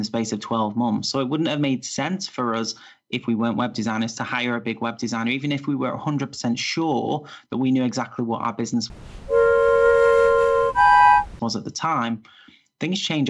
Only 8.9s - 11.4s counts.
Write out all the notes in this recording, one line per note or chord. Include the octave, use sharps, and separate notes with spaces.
A#4 C#5 C6
G#5 A5 B5 G6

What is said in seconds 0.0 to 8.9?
space of 12 months. So it wouldn't have made sense for us if we weren't web designers to hire a big web designer, even if we were 100% sure that we knew exactly what our business